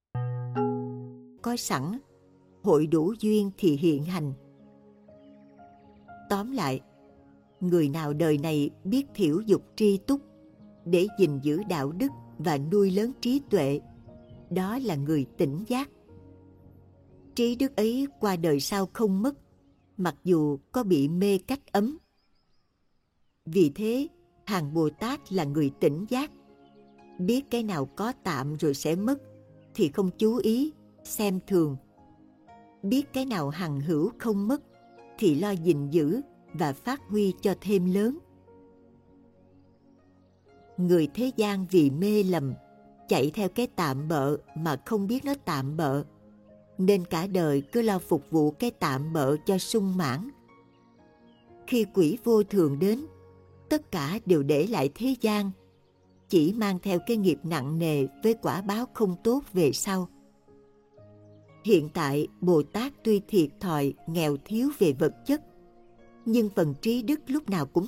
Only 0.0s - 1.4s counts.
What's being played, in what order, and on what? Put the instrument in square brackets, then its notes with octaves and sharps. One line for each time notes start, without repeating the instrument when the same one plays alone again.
[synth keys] B2
[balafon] B3 G#4 G#5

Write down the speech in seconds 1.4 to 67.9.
có sẵn, hội đủ duyên thì hiện hành. Tóm lại, người nào đời này biết thiểu dục tri túc để gìn giữ đạo đức và nuôi lớn trí tuệ đó là người tỉnh giác trí đức ấy qua đời sau không mất mặc dù có bị mê cách ấm. Vì thế hàng bồ tát là người tỉnh giác. Biết cái nào có tạm rồi sẽ mất thì không chú ý xem thường. Biết cái nào hằng hữu không mất thì lo gìn giữ và phát huy cho thêm lớn. Người thế gian vì mê lầm, chạy theo cái tạm bợ mà không biết nó tạm bợ, nên cả đời cứ lo phục vụ cái tạm bợ cho sung mãn. Khi quỷ vô thường đến, tất cả đều để lại thế gian, chỉ mang theo cái nghiệp nặng nề với quả báo không tốt về sau. Hiện tại, Bồ Tát tuy thiệt thòi, nghèo thiếu về vật chất, nhưng phần trí đức lúc nào cũng